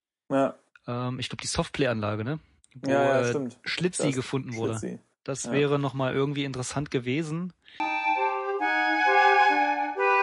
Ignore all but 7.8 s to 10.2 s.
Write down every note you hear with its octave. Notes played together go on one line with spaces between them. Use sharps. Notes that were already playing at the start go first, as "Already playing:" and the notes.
Already playing: D#4 G5 A5
G4 C5
D#4 F#5 G#5
G4 C5
D4
G4 B4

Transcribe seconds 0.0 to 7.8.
ja. ähm, ich glaube die Softplay-Anlage, ne? Wo ja, ja, stimmt. Schlitzi das gefunden wurde. Schlitzi. Das ja. wäre nochmal irgendwie interessant gewesen.